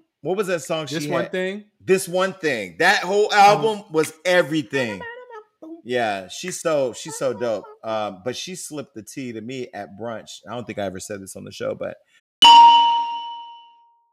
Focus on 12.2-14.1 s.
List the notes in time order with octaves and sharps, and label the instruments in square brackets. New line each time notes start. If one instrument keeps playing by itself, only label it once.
[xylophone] A#5 F#7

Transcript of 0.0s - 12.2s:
what was that song? This she one had? thing. This one thing. That whole album was everything. Yeah, she's so she's so dope. Um, but she slipped the tea to me at brunch. I don't think I ever said this on the show, but